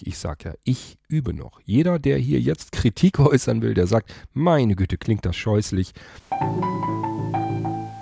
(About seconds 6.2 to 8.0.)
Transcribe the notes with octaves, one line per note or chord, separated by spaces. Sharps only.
G5
A1 A5
F#3
B5
A1
B5
A2
A2 A5
A1
A2 G5
A1
A2 G5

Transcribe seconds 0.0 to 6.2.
Ich sage ja, ich übe noch. Jeder, der hier jetzt Kritik äußern will, der sagt, meine Güte, klingt das scheußlich,